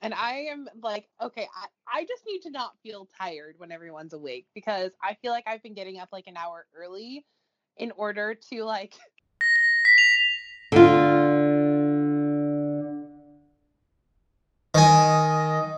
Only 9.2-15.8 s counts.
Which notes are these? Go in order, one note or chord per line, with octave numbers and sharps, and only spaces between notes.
A#6
A#6
B6
F7
D3 F4
D#3 D#5 G#5